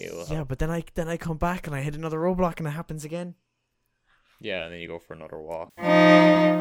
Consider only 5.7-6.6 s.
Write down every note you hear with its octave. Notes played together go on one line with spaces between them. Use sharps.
F3 D#4